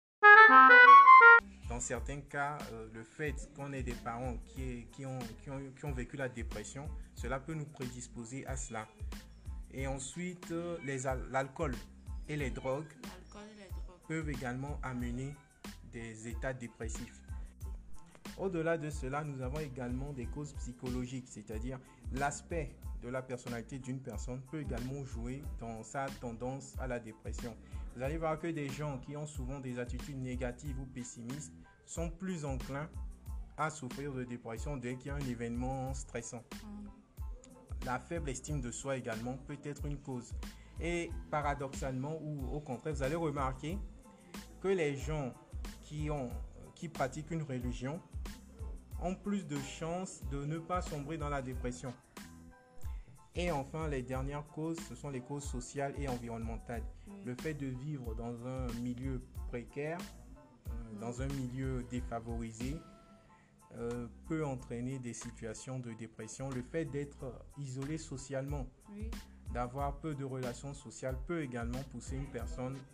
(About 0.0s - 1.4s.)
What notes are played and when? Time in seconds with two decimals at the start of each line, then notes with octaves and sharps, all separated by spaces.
0.23 G#4
0.36 A4
0.50 C4
0.69 B4
0.87 C#6
1.06 C6
1.21 A#4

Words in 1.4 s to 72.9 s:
Dans certains cas, euh, le fait qu'on ait des parents qui, qui, ont, qui, ont, qui ont vécu la dépression, cela peut nous prédisposer à cela. Et ensuite, euh, l'alcool et les drogues peuvent également amener des états dépressifs. Au-delà de cela, nous avons également des causes psychologiques, c'est-à-dire l'aspect de la personnalité d'une personne peut également jouer dans sa tendance à la dépression. Vous allez voir que des gens qui ont souvent des attitudes négatives ou pessimistes sont plus enclins à souffrir de dépression dès qu'il y a un événement stressant. Mm. La faible estime de soi également peut être une cause. Et paradoxalement ou au contraire, vous allez remarquer que les gens qui, ont, qui pratiquent une religion ont plus de chances de ne pas sombrer dans la dépression. Et enfin, les dernières causes, ce sont les causes sociales et environnementales. Le fait de vivre dans un milieu précaire, euh, dans un milieu défavorisé, euh, peut entraîner des situations de dépression. Le fait d'être isolé socialement, Oui. d'avoir peu de relations sociales peut également pousser une personne,